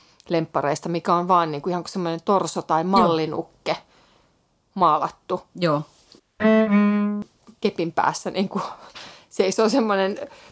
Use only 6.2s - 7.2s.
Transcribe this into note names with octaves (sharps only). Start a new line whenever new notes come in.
A3
G#3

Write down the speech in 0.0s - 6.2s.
lemppareista, mikä on vaan niin kuin ihan kuin semmoinen torso tai mallinukke Joo. maalattu. Joo.